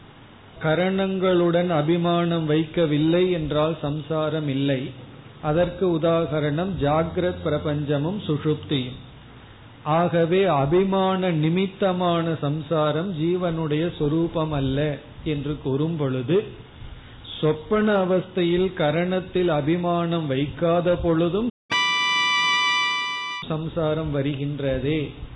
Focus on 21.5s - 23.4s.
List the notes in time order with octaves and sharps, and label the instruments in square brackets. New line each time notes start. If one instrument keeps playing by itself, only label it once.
[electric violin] B5 D6